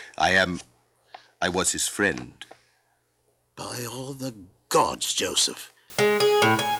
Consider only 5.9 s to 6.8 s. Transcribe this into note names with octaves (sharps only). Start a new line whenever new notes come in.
G#3
G#4
A2
G#5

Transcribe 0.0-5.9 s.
I am. I was his friend. By all the gods, Joseph.